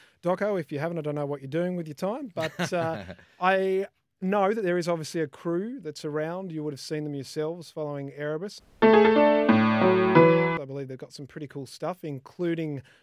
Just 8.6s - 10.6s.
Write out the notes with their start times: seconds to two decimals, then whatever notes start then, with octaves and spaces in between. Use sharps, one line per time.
8.82 A3 A4
8.93 G#4
9.05 A4
9.16 D4
9.49 A2
9.81 F#3
10.15 E3 B4